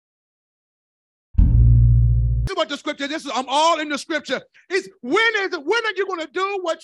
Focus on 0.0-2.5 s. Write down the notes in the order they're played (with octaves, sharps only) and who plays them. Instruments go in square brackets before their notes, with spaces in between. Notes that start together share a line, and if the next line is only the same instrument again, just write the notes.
[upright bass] A#1 C3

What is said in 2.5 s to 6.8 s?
is what the scripture, this is, I'm all in the scripture. Is when is it, when are you going to do what